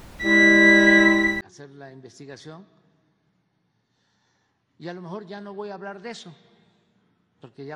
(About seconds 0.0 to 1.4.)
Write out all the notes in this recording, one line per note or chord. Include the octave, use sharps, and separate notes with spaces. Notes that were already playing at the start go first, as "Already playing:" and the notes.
G3 G#3 E4 B6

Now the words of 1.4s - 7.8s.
a hacer la investigación y a lo mejor ya no voy a hablar de eso, porque ya